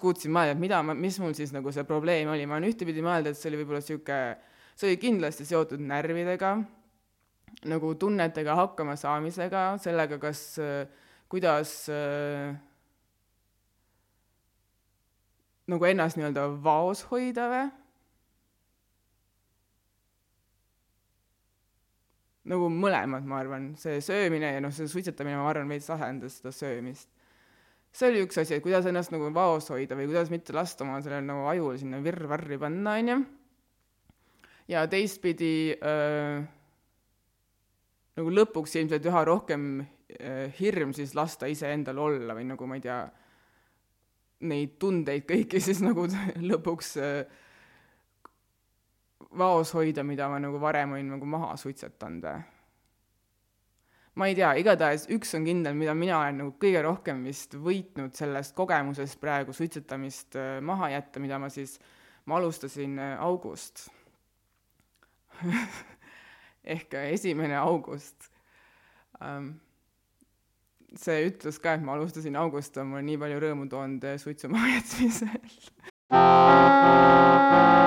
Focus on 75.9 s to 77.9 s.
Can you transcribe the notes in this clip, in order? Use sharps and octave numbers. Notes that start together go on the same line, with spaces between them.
C3 F3 C4
C#4
C3 F3
A2 F3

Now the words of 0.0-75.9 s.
kuud siin mõelnud, et mida ma, mis mul siis nagu see probleem oli, ma olen ühtepidi mõelnud, et see oli võib-olla niisugune, see oli kindlasti seotud närvidega nagu tunnetega hakkama saamisega, sellega, kas, kuidas äh, nagu ennast nii-öelda vaos hoida või? nagu mõlemad, ma arvan, see söömine ja noh, see suitsetamine, ma arvan, veits asendas seda söömist. see oli üks asi, et kuidas ennast nagu vaos hoida või kuidas mitte lasta oma sellel nagu ajul sinna virvarri panna, on ju. ja teistpidi öö, äh, nagu lõpuks ilmselt üha rohkem äh, hirm siis lasta iseendal olla või nagu ma ei tea, neid tundeid kõiki siis nagu lõpuks äh, vaos hoida, mida ma nagu varem olin nagu maha suitsetanud. ma ei tea, igatahes üks on kindel, mida mina olen nagu kõige rohkem vist võitnud sellest kogemusest praegu suitsetamist äh, maha jätta, mida ma siis, ma alustasin august ehk esimene august ähm,. see ütlus ka, et ma alustasin august, on mulle nii palju rõõmu toonud suitsu mahajätmisel